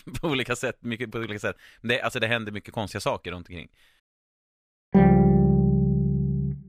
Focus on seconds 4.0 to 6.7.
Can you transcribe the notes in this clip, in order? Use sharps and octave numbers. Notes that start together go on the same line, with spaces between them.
C#2 F3 G3